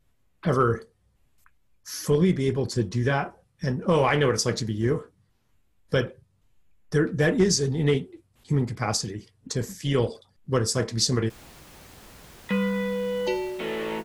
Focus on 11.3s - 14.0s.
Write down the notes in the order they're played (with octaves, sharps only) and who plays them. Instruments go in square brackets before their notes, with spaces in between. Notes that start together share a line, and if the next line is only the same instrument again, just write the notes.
[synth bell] G3 B6 D#7 [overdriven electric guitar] B4
[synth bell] F#4 D5 A5
[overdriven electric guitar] E3 A3